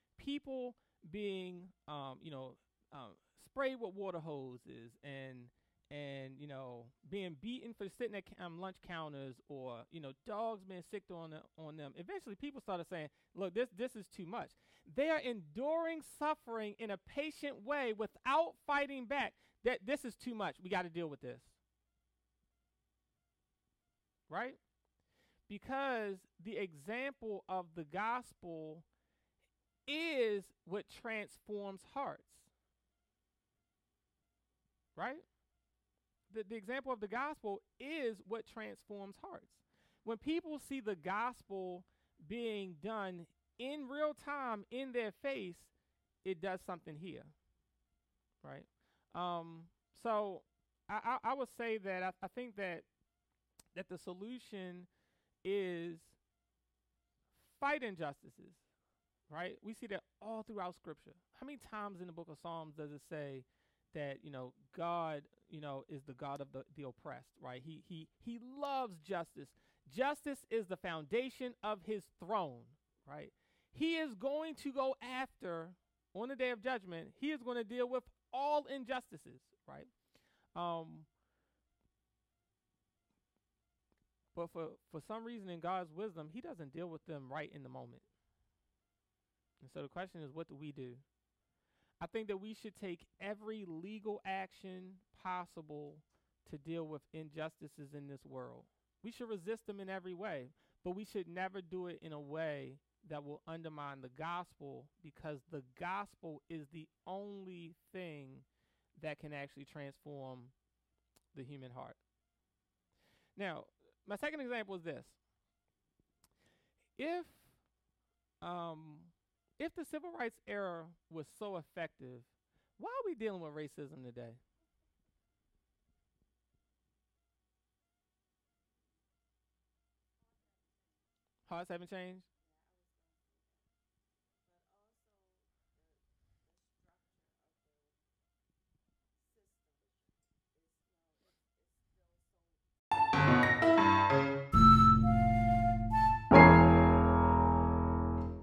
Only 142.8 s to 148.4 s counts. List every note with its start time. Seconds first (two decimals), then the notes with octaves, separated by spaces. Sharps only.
142.91 A5
143.13 G1
143.28 B2
143.43 A#6
143.62 E4
143.78 G2
144.10 C#3
144.53 F1 A2 E6
145.04 F5
145.91 A5
146.31 E1 E3 A#4 C#5 G#5 C7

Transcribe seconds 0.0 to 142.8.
people being, um, you know, um, sprayed with water hoses and and you know being beaten for sitting at um, lunch counters or you know dogs being sicked on the, on them eventually people started saying look this this is too much. They are enduring suffering in a patient way without fighting back that this is too much. We got to deal with this. Right because the example of the gospel is what transforms hearts. Right? The, the example of the gospel is what transforms hearts. When people see the gospel being done in real time in their face, it does something here. Right? Um, so I, I, I would say that I, I think that that the solution is fight injustices, right? We see that all throughout Scripture. How many times in the book of Psalms does it say that you know God, you know, is the God of the, the oppressed, right? He he he loves justice. Justice is the foundation of His throne, right? He is going to go after on the day of judgment. He is going to deal with all injustices, right? Um, But for, for some reason, in God's wisdom, He doesn't deal with them right in the moment. And so the question is, what do we do? I think that we should take every legal action possible to deal with injustices in this world. We should resist them in every way, but we should never do it in a way that will undermine the gospel because the gospel is the only thing that can actually transform the human heart. Now, my second example is this. If um if the civil rights era was so effective, why are we dealing with racism today? Hearts haven't changed?